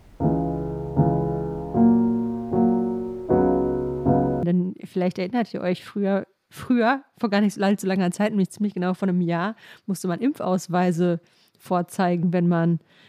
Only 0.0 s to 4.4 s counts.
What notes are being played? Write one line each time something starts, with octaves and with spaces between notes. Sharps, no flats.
C#2 C#3 E3 G#3
C#2 C#3 E3 G#3
A#2 F#3 A#3
A#2 F#3 A#3
C#2 C#3 F#3 B3 D#4
C#2 C#3 F#3 B3 D#4